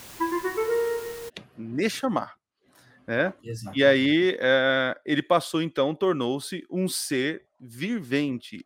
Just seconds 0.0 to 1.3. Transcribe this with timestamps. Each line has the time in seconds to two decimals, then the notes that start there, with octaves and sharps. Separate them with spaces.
0.20 E4
0.32 F4
0.44 F#4
0.57 A4
0.68 A#4